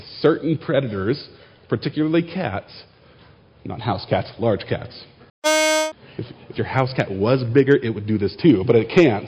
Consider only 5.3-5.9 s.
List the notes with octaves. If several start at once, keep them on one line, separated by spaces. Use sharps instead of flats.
D#4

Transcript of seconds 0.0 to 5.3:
certain predators, particularly cats, Not house cats, large cats.